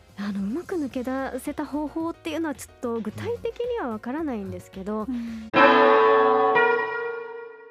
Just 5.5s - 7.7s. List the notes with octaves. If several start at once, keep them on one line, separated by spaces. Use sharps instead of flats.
A2 B3 C#4
A#4